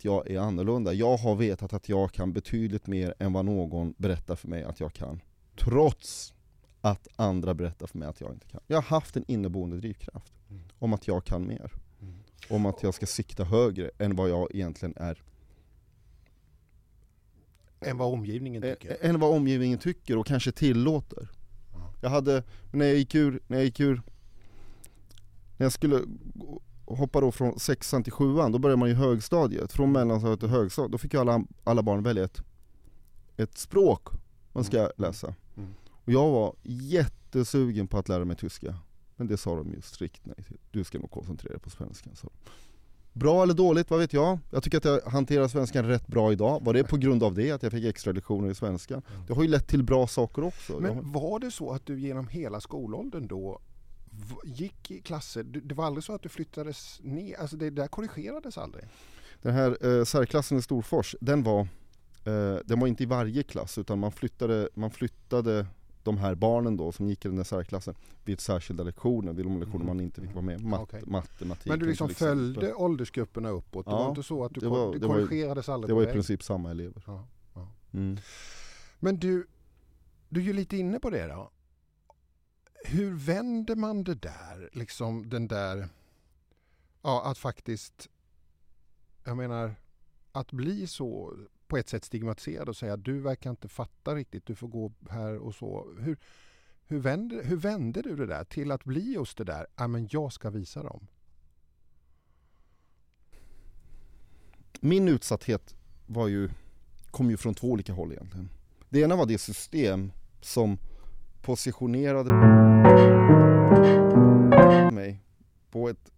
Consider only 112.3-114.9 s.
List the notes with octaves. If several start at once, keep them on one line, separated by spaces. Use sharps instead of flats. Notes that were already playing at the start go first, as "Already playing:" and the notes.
Already playing: A2 F#3
A2
F#3 B4
D#3
G3
B2
C#5
F3 C5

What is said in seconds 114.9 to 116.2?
mig på ett